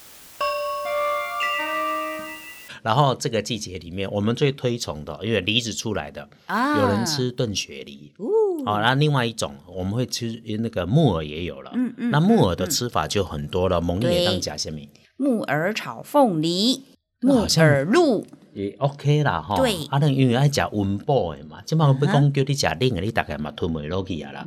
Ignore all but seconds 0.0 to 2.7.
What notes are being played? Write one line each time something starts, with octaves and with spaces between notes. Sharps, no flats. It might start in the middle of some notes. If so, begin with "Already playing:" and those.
D5 C#6
F5 D6
B6 E7 F7
D#4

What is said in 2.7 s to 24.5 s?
然后这个季节里面，我们最推崇的，因为梨子出来的，啊有人吃炖雪梨。哦，哦，那另外一种我们会吃那个木耳也有了。嗯嗯那木耳的吃法就很多了，蒙也当加些米？木耳炒凤梨，木耳露，也 OK 啦吼。对啊，咱因为爱食温补的嘛，即摆不讲叫你食冷的，你大概嘛吞袂落去啊啦。